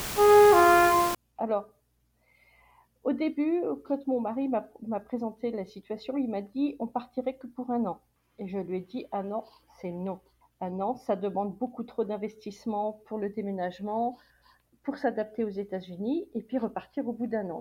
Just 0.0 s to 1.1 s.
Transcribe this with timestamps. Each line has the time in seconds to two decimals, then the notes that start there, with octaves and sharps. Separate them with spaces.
0.18 G#4
0.53 F4